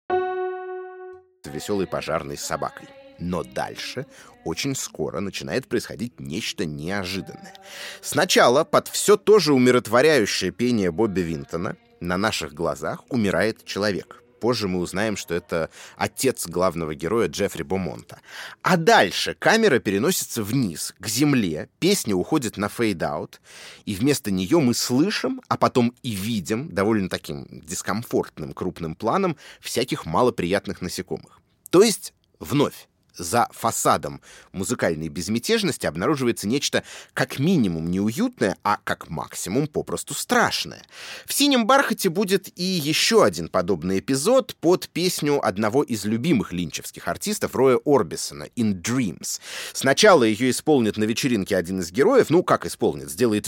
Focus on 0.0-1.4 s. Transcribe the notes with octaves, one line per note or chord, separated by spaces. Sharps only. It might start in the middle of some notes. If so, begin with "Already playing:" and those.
F#4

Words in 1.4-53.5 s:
веселой пожарной с собакой. Но дальше очень скоро начинает происходить нечто неожиданное. Сначала под все то же умиротворяющее пение Бобби Винтона на наших глазах умирает человек. Позже мы узнаем, что это отец главного героя Джеффри Бомонта. А дальше камера переносится вниз, к земле, песня уходит на fade-out, и вместо нее мы слышим, а потом и видим довольно таким дискомфортным крупным планом всяких малоприятных насекомых. То есть, вновь, за фасадом музыкальной безмятежности обнаруживается нечто как минимум неуютное, а как максимум попросту страшное. В «Синем бархате» будет и еще один подобный эпизод под песню одного из любимых линчевских артистов Роя Орбисона «In Dreams». Сначала ее исполнит на вечеринке один из героев, ну как исполнит, сделает